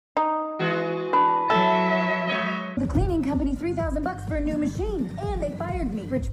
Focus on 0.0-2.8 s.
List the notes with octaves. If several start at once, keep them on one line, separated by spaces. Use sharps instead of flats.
D#4
E3 G#3 F#4
D4 B4
F#3 A4 E5
G#3 C#5 D#5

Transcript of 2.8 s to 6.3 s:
the cleaning company 3,000 bucks for a new machine. And they fired me. Rich